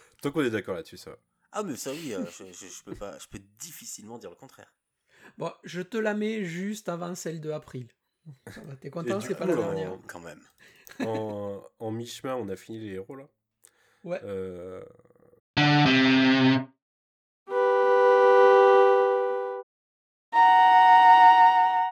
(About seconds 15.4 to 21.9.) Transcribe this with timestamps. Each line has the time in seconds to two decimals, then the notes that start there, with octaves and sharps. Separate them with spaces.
15.57 D3
15.86 C3
17.50 G4 B4
20.34 F#5 A#5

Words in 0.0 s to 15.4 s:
Tant qu'on est d'accord là-dessus, ça va. ah mais ça oui, euh, je, je, je peux pas, je peux difficilement dire le contraire. Bon, je te la mets juste avant celle de April. T'es content, c'est pas coup, la en- dernière. Quand même. en, en mi-chemin, on a fini les héros, là? Ouais. Euh,